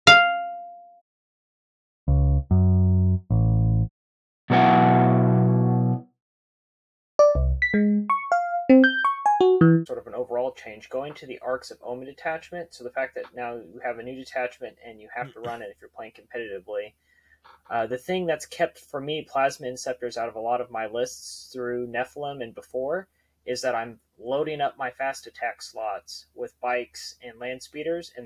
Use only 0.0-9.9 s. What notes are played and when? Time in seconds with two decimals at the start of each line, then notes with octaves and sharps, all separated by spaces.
0.07 F5
2.08 C#2
2.51 F#2
3.30 A1
4.50 B2 F#3 B3 E4 F#5 G5
7.19 D5
7.35 C2
7.62 B6
7.74 G#3
8.10 C#6
8.32 F5
8.69 C4
8.84 G6
9.05 C#6
9.26 G#5
9.41 F#4
9.61 E3